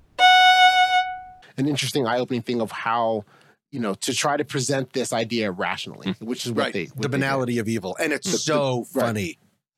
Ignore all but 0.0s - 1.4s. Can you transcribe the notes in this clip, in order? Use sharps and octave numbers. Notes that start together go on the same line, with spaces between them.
F#5